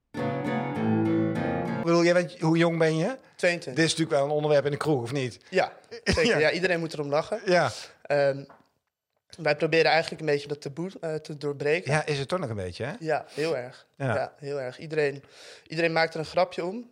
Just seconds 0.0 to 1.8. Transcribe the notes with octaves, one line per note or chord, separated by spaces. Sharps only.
C#3 F#3 B3 D4
C#3 F#3 B3 D4
A2 E3 G3
A2 E3 G3
F2 C#3 F3 A#3 C#4
C#3 F3 A#3 C#4